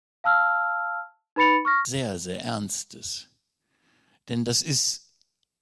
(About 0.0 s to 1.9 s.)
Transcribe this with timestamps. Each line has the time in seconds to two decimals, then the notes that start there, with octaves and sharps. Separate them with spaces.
0.24 F5 A5 E6 F6
1.36 D#4 B4 B5 A6 C#7 F7
1.65 C#6 F6 A#6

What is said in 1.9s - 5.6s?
sehr, sehr Ernstes. Denn das ist